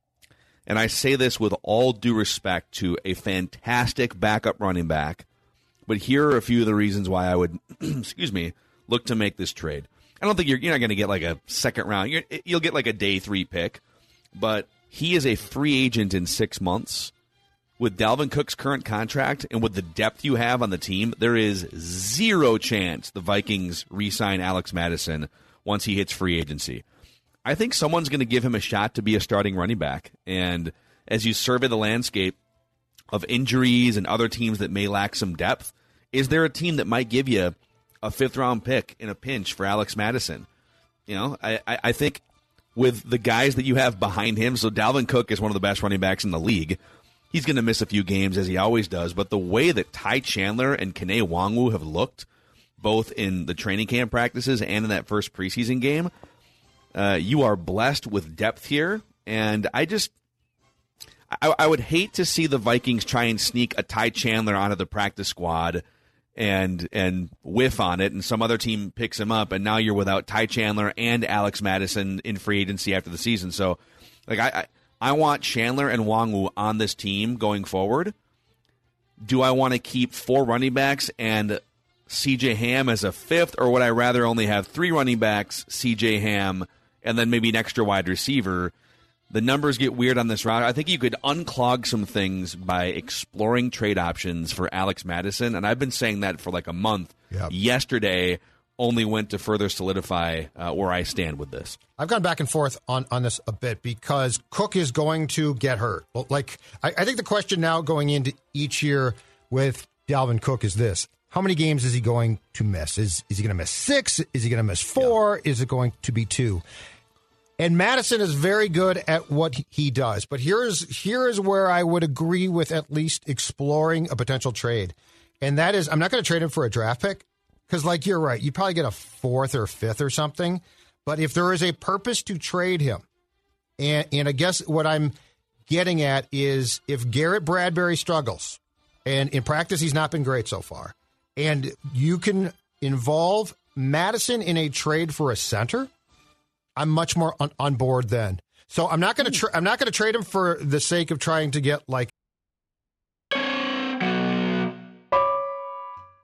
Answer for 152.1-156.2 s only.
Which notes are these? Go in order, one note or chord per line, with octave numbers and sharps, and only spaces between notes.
C4 C#5
F#3 B3
C#5 B5 D6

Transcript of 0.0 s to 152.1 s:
And I say this with all due respect to a fantastic backup running back. But here are a few of the reasons why I would, excuse me, look to make this trade. I don't think you're, you're not going to get like a second round. You're, you'll get like a day three pick. But he is a free agent in six months. With Dalvin Cook's current contract and with the depth you have on the team, there is zero chance the Vikings re sign Alex Mattison once he hits free agency. I think someone's going to give him a shot to be a starting running back. And as you survey the landscape of injuries and other teams that may lack some depth, is there a team that might give you a fifth round pick in a pinch for Alex Mattison? You know, I, I, I think with the guys that you have behind him, so Dalvin Cook is one of the best running backs in the league. He's going to miss a few games as he always does, but the way that Ty Chandler and Kene Nwangwu have looked, both in the training camp practices and in that first preseason game, uh, you are blessed with depth here, and I just I, I would hate to see the Vikings try and sneak a Ty Chandler onto the practice squad and and whiff on it, and some other team picks him up, and now you're without Ty Chandler and Alex Mattison in free agency after the season. So, like I I, I want Chandler and Nwangwu on this team going forward. Do I want to keep four running backs and CJ Ham as a fifth, or would I rather only have three running backs, CJ Ham, and then maybe an extra wide receiver? The numbers get weird on this route. I think you could unclog some things by exploring trade options for Alex Mattison, and I've been saying that for like a month. Yep. Yesterday only went to further solidify uh, where I stand with this. I've gone back and forth on, on this a bit because Cook is going to get hurt. Well, Like, I, I think the question now going into each year with Dalvin Cook is this. How many games is he going to miss? Is, is he going to miss six? Is he going to miss four? Is it going to be two? And Mattison is very good at what he does. But here is here is where I would agree with at least exploring a potential trade. And that is I'm not going to trade him for a draft pick because like you're right, you probably get a fourth or fifth or something. But if there is a purpose to trade him, and and I guess what I'm getting at is if Garrett Bradbury struggles, and in practice he's not been great so far, and you can involve Mattison in a trade for a center, I'm much more on, on board then. So I'm not going to hmm. tra- I'm not going to trade him for the sake of trying to get like